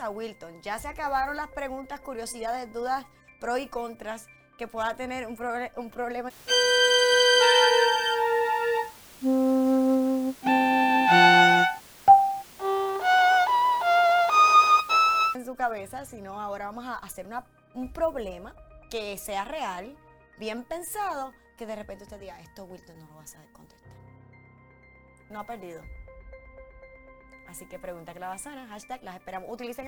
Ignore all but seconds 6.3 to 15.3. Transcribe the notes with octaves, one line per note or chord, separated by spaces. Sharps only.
B4 G6
A#4 A5 A#5
C4
C4 G5 A5
F3 F#5
G5
G4
F#5
B5
F5
D#6
E6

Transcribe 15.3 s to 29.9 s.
en su cabeza, sino ahora vamos a hacer un problema que sea real, bien pensado, que de repente usted diga, esto Wilton no lo va a contestar. No ha perdido. Así que pregunta clavazana, hashtag, las esperamos. Utilicen